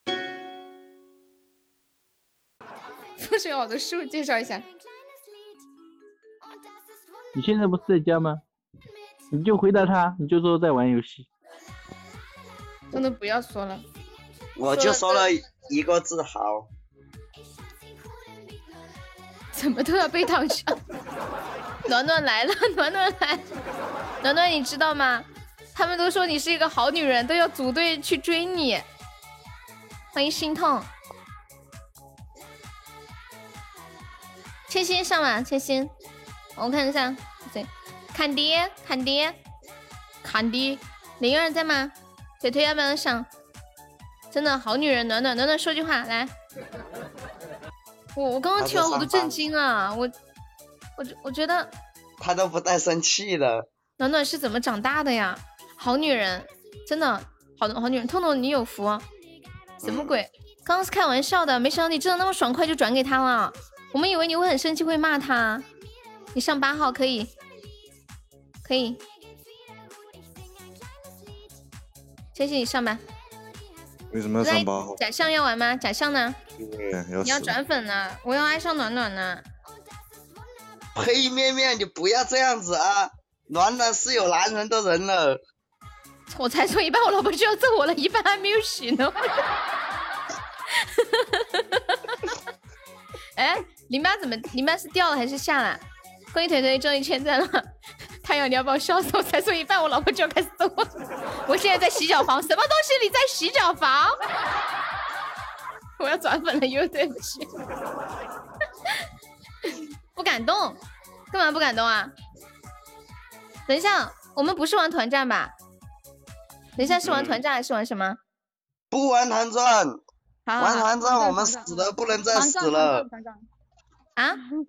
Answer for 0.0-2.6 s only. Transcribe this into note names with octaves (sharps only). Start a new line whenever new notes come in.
C#4 F#4 C#6